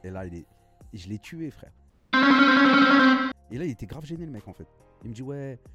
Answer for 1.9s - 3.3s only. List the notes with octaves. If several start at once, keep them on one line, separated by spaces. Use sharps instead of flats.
C4
C#4
C4
C#4
C4
C#4
C4
C#4
C4
C#4
C4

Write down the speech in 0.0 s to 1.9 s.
Et là, il est, je l'ai tué, frère.